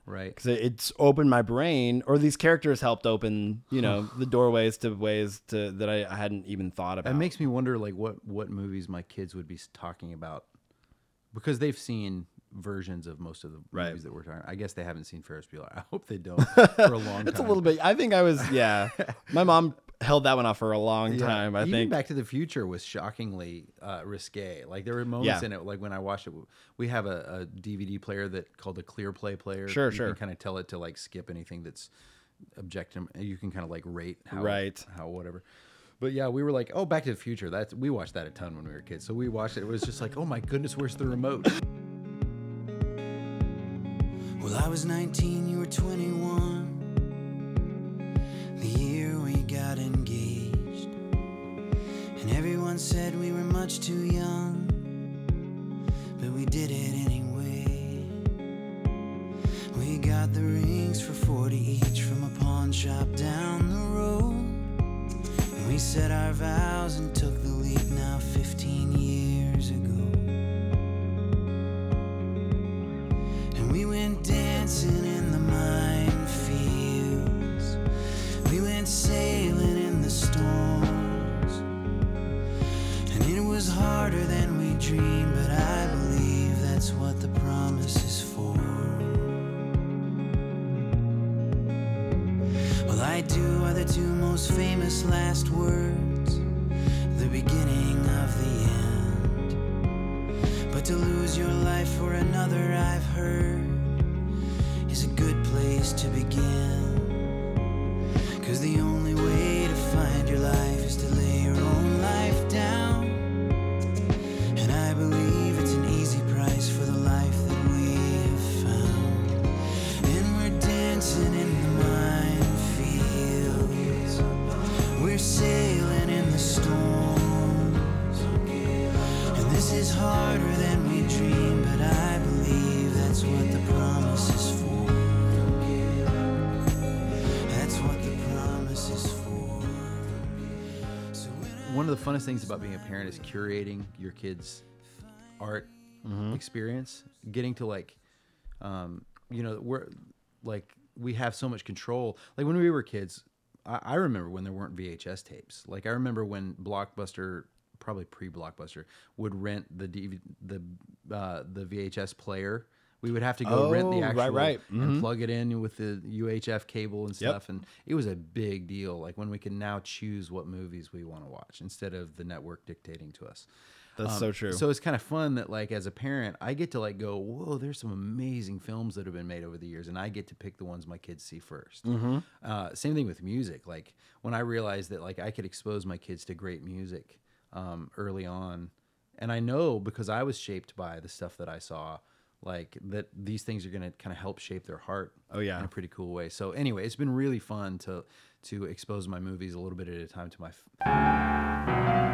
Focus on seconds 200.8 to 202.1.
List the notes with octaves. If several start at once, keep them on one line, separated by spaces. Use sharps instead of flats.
G5
D2 C#3 F#3 G#5
G5
C2 B2 F#3
F5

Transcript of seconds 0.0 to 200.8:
Right. because it's opened my brain, or these characters helped open you know the doorways to ways to that I, I hadn't even thought about. It makes me wonder like what what movies my kids would be talking about because they've seen versions of most of the Right. movies that we're talking. I guess they haven't seen Ferris Bueller. I hope they don't for a long time. it's a little bit. I think I was yeah. my mom held that one off for a long Yeah. time. I Even think Back to the Future was shockingly uh, risque. Like there were moments Yeah. in it, like when I watched it, we have a, a DVD player that called a ClearPlay player. Sure, you sure. can kind of tell it to like skip anything that's objective. You can kind of like rate how Right. how whatever. But yeah, we were like, oh, Back to the Future. That's we watched that a ton when we were kids. So we watched it. It was just like, oh my goodness, where's the remote? Well, I was 19, you were 21. The year we got engaged. And everyone said we were much too young. But we did it anyway. We got the rings for 40 each from a pawn shop down the road. And we said our vows and took the leap now 15 years ago. And we went dancing harder than we dreamed, but I believe that's what the promise is for. Well, I do are the two most famous last words, the beginning of the end. But to lose your life for another, I've heard, is a good place to begin. Cause the only way to find your life funnest things about being a parent is curating your kids' art experience. Getting to like, um, you know, we're like we have so much control. Like when we were kids, I, I remember when there weren't VHS tapes. Like I remember when Blockbuster, probably pre-Blockbuster, would rent the DV, the uh, the VHS player. We would have to go rent Oh, the right, actual right. and plug it in with the UHF cable and Yep. stuff, and it was a big deal. Like when we can now choose what movies we want to watch instead of the network dictating to us. That's so true. So it's kind of fun that like as a parent, I get to like go, whoa, there's some amazing films that have been made over the years, and I get to pick the ones my kids see 1st Mm-hmm. Uh, same thing with music. Like when I realized that like I could expose my kids to great music um, early on, and I know because I was shaped by the stuff that I saw. Like that, these things are gonna kind of help shape their heart. Oh, yeah. in a pretty cool way. So anyway, it's been really fun to to expose my movies a little bit at a time to my